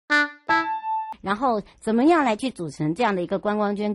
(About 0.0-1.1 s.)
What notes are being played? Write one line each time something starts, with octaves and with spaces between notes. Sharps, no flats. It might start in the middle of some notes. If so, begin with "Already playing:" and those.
D4
E4 A5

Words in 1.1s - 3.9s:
然后怎么样来去组成这样的一个观光圈？